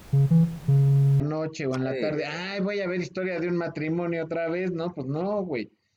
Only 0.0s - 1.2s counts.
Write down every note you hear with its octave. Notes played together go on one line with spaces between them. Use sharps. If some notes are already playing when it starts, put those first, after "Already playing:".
C#3
E3
C#3